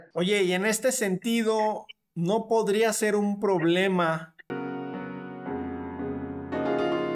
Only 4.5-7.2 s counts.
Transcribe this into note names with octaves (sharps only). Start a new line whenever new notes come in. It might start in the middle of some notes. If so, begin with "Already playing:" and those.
Already playing: C#3 F#3 B3 F#4 A#4
C#3 F#3 B3
F2 C#3 G#3 B3
F2 C#3 G#3 B3
C#3 F3 A#3 D#4 F#4
F4 G#4
F4 G#4
F4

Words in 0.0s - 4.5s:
Oye, y en este sentido, no podría ser un problema